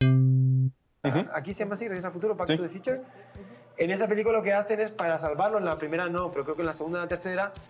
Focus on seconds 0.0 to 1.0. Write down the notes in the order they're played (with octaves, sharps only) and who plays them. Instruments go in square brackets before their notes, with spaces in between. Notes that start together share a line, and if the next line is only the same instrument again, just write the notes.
[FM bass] C3